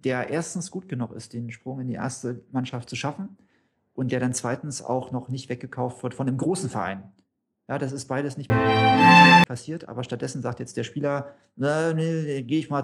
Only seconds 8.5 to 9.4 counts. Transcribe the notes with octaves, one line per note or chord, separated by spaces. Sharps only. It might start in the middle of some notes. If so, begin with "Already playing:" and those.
Already playing: A2 A3 C4
G5
D3 F3 C4 A5